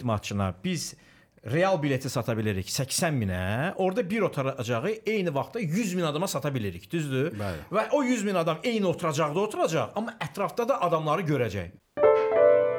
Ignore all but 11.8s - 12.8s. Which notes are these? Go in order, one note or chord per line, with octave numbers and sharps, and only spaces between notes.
D5
A4 C5
E5
B4 D5